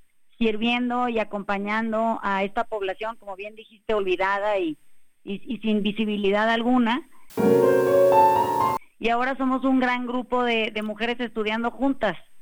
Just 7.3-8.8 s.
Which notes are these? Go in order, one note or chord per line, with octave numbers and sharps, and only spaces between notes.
C3 F#3 A3 C#4 A#4
C5
C#5
A5
A#5
C6